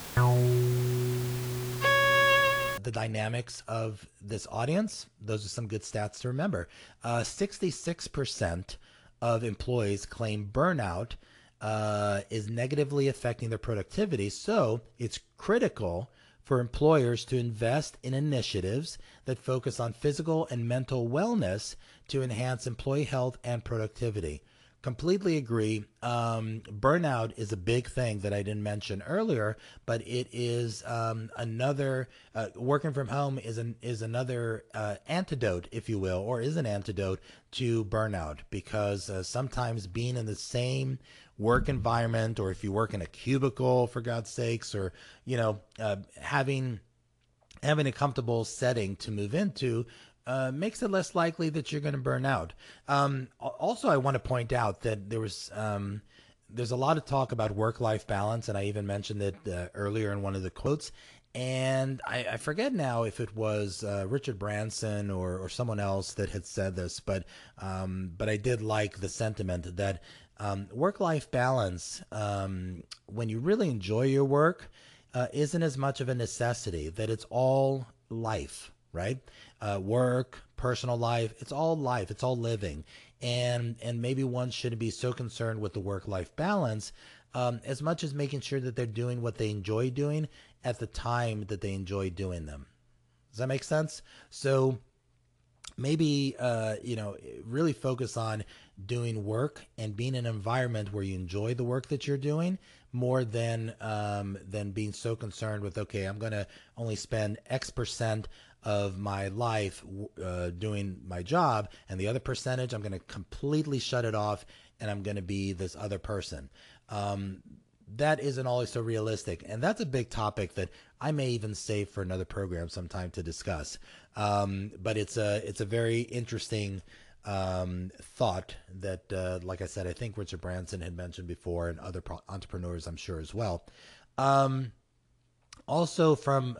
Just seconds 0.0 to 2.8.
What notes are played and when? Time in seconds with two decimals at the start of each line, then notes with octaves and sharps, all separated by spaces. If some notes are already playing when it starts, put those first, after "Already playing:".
0.17 B2
1.82 C#5